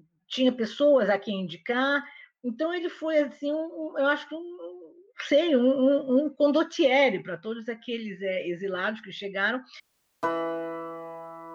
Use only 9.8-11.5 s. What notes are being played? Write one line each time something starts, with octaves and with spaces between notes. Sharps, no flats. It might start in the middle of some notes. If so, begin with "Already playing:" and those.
E3 B4